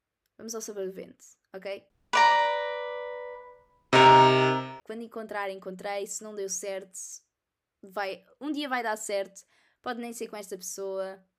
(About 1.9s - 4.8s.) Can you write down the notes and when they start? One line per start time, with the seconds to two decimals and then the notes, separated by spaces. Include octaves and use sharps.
2.13 B4 D5 A#5
3.93 C3 D#4 A#4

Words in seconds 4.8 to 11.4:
Quando encontrar, encontrei. Se não deu certo, vai... um dia vai dar certo. Pode nem ser com esta pessoa,